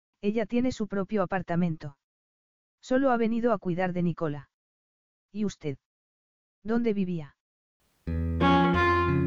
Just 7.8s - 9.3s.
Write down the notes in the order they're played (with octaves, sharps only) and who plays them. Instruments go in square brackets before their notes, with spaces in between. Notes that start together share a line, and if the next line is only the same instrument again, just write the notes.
[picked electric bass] E2
[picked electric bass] F3 [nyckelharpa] C#4
[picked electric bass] F2 [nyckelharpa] F4
[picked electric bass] C#3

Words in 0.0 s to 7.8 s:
ella tiene su propio apartamento. Solo ha venido a cuidar de Nicola. ¿Y usted? ¿Dónde vivía?